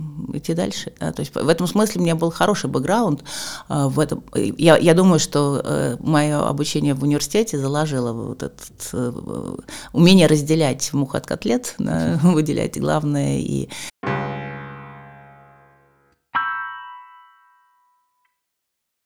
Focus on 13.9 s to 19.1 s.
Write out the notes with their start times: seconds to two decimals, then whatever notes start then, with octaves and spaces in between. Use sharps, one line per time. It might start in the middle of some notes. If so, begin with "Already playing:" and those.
14.03 C#2 G2
16.35 A#5 B5 C#6 E6 G6